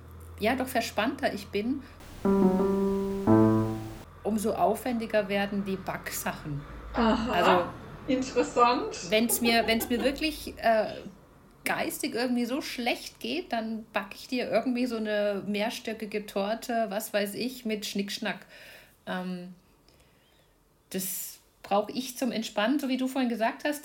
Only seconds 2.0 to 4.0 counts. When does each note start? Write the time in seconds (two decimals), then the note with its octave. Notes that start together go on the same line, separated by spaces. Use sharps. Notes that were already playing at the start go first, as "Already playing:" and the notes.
2.25 G3
2.42 F#3
2.59 G3
3.27 A2 A3